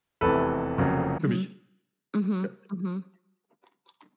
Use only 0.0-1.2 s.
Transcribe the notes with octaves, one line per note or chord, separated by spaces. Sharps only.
F1 E2 C3 E3 A4 B4
F1 F2 C#3 F#3 A#3